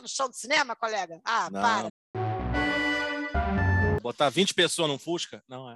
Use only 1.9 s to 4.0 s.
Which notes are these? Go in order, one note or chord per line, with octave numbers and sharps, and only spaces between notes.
A2 F#4
B1
D4 A4 B4 C#5 F#5
D2 G3 F5
A#1 F#2 A5
D2 G#3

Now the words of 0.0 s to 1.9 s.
no chão do cinema, colega? Ah, Não, para.